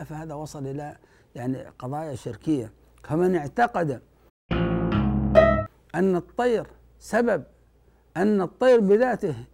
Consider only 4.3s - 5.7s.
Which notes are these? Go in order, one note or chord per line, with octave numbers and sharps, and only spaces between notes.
A1 F3
C2 G#2
D#5 E5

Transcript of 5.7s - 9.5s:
أن الطير سبب أن الطير بذاته